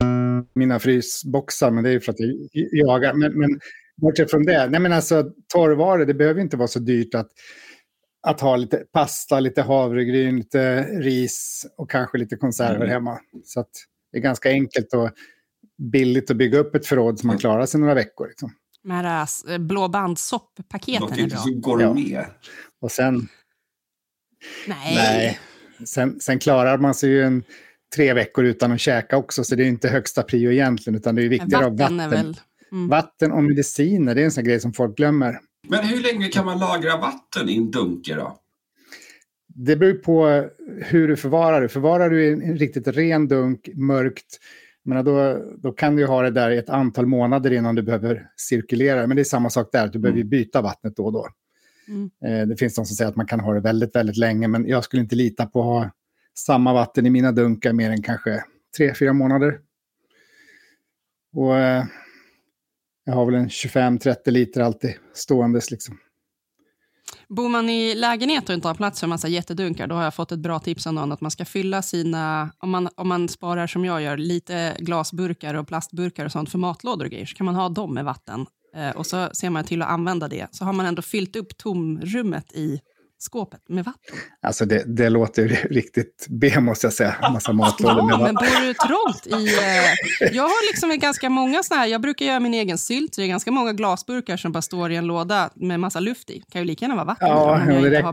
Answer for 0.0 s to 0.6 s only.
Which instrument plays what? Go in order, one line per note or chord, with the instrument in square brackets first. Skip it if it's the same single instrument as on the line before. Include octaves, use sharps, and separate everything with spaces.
[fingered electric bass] B2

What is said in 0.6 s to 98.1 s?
mina frysboxar, men det är ju för att jag jagar. Men, men bortsett från det, nej men alltså torrvaror, det behöver inte vara så dyrt att, att ha lite pasta, lite havregryn, lite ris och kanske lite konserver mm. hemma. Så att det är ganska enkelt och billigt att bygga upp ett förråd som man klarar sig några veckor. Liksom. Med det blåbandsopp-paketen är bra. så går ja. med. Och sen... Nej. nej. Sen, sen klarar man sig ju en tre veckor utan att käka också, så det är inte högsta prio egentligen, utan det är viktigare vatten. vatten. Väl... Mm. Vatten och mediciner, det är en sån grej som folk glömmer. Men hur länge kan man lagra vatten i en dunke då? Det beror på hur du förvarar det. Förvarar du i en riktigt ren dunk, mörkt, men då, då kan du ha det där i ett antal månader innan du behöver cirkulera. Men det är samma sak där, du behöver mm. byta vattnet då och då. Mm. Eh, det finns de som säger att man kan ha det väldigt, väldigt länge, men jag skulle inte lita på att ha samma vatten i mina dunkar mer än kanske tre, fyra månader. Och eh, jag har väl en 25-30 liter alltid ståendes liksom. Bor man i lägenhet och inte har plats för en massa jättedunkar, då har jag fått ett bra tips av någon att man ska fylla sina, om man, om man sparar som jag gör, lite glasburkar och plastburkar och sånt för matlådor och grejer, så kan man ha dem med vatten. Eh, och så ser man till att använda det. Så har man ändå fyllt upp tomrummet i skåpet med vatten. Alltså det, det låter riktigt B måste jag säga. Massa matlådor ja, med vatten. men bor du trångt i... Eh, jag har liksom ganska många sådana här, jag brukar göra min egen sylt, det är ganska många glasburkar som bara står i en låda med massa luft i. kan ju lika gärna vara vatten ja, om jag inte räcker. har